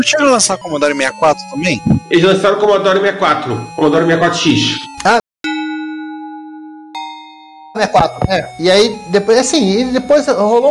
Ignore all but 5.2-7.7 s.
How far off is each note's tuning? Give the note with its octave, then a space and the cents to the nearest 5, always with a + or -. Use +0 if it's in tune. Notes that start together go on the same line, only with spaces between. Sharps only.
D#4 +0 G#5 +0
G5 -5 A#5 +0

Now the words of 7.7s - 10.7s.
64, é. E aí, depois, assim, e depois rolou